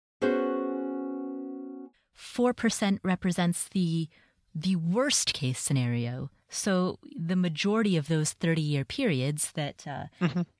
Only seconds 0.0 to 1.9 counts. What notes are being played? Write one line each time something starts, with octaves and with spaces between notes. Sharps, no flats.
B3 C#4 F#4 G#4 B4 C5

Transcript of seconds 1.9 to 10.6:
4% represents the the worst case scenario. So the majority of those 30 year periods that uh, mm-hmm